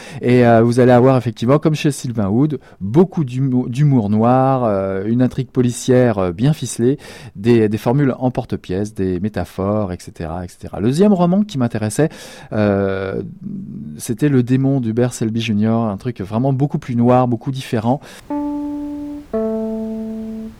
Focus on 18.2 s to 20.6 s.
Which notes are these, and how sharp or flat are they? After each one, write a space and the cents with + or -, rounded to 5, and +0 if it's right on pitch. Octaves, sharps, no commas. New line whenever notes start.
D4 -15
A3 +5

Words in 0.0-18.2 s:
et vous allez avoir effectivement, comme chez Sylvain Wood, beaucoup d'humour noir, une intrigue policière bien ficelée, des, formules en porte-pièce, des métaphores, etc., etc. Le deuxième roman qui m'intéressait c'était le démon d'Hubert Selby Jr., un truc vraiment beaucoup plus noir, beaucoup différent,